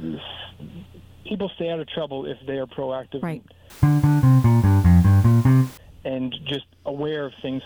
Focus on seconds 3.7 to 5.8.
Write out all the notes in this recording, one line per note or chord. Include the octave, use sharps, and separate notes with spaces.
D3
D3
C3
A#2
G2
F2
G2
A#2
C3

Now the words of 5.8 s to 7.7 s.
and just aware of things.